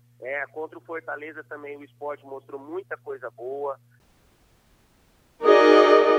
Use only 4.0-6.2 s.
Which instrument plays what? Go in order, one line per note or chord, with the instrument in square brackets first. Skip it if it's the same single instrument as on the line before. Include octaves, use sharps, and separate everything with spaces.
[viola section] D#4 F#4 G#4 A#4 D5 D#5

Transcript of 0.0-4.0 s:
É, contra o Fortaleza também o esporte mostrou muita coisa boa.